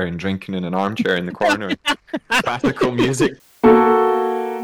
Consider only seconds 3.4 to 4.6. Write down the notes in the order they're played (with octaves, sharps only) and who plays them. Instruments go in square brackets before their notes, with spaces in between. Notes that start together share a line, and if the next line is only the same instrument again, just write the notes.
[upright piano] A#3 F#4 A4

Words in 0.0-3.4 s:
and drinking in an armchair in the corner. Classical music